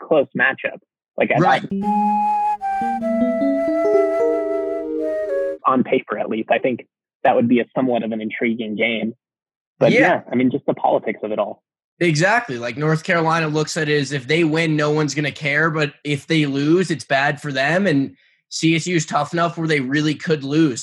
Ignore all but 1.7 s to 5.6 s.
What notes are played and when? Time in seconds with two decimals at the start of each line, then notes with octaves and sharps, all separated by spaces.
1.71 G3
1.83 G#3 G#5
2.61 G5
2.81 A#3
3.01 A#3 E5
3.21 B3
3.41 C#4
3.68 D#4
3.85 G#4
3.94 G4
4.20 A#4
5.00 D#5
5.26 D#5
5.29 C#5